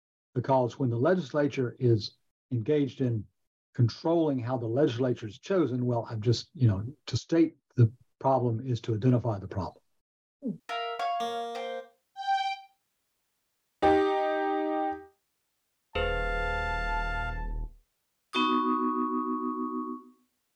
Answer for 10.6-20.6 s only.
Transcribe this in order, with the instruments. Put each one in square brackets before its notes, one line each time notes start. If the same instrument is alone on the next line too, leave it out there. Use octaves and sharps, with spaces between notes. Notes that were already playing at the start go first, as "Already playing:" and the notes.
[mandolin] A#4 E5 F5
C#5 F5 C#6
[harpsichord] A#3
[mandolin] C5 G5
[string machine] G5
[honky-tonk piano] D#4 G4
[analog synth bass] D#1 [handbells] G#4 B4 C5 [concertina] F5 [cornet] A5
[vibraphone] B3 D#4 F#4 C#6 D#6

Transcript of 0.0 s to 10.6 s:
Because when the legislature is engaged in controlling how the legislature is chosen, well, I've just, you know, to state the problem is to identify the problem.